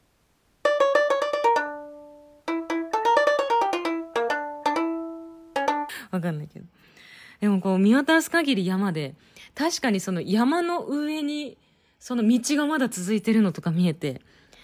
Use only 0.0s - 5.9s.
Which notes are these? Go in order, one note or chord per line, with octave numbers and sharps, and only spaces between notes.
D5
C#5
D5
C#5
D5
D5
A#4
D4
E4
E4
A4
A#4
D5
D5
C#5
A#4
G4
F4
E4
A#3
D4
D4
E4
C#4
D4